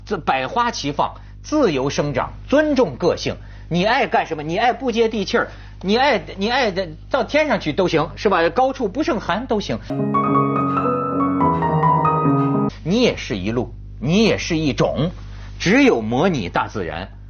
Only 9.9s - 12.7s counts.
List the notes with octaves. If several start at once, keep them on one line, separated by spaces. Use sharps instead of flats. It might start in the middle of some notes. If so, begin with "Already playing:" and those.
Already playing: C#3 D#5
G#3
C#6
C#3 D#6
C#6
F#2 D#6
E6
B3
F#2
C#6
E2 B5
A#5
D#3
B5
D#3
D#6
C#3
G#3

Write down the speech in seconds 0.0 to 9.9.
这百花齐放，自由生长，尊重个性。你爱干什么？你爱不接地气儿，你爱你爱的到天上去都行，是吧？高处不胜寒都行。